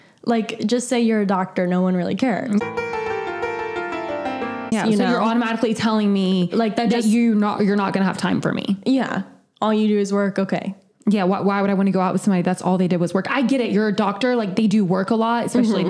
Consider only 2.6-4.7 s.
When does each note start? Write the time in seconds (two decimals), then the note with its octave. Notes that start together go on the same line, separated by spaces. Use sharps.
2.61 A2 E3 A#4
2.77 A#4
2.93 A4
3.06 A4
3.10 G4
3.27 F4
3.42 A#4
3.59 A4
3.76 F4
3.92 E4
4.08 D4
4.25 C4
4.42 A#3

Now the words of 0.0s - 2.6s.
Like, just say you're a doctor, no one really cares.